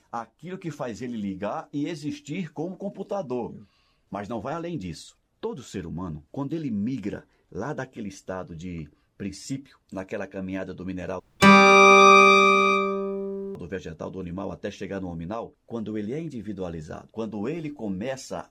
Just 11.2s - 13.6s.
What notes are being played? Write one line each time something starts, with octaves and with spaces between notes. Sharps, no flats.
G3 D6 D#6